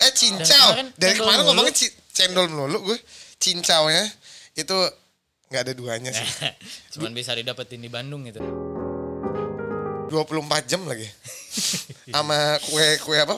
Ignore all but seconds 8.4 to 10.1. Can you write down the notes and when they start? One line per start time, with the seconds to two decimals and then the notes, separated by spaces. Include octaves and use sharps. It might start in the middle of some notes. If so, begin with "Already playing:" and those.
Already playing: E2 B2 G#3 C#4 G4
8.75 E2 B2 G#3 C#4
9.23 G#2 D#3 G3 B3 G4
9.35 G#4
9.46 G#4
9.58 A#4
9.70 G#2 D#3 G3 B3 G#4
9.86 G4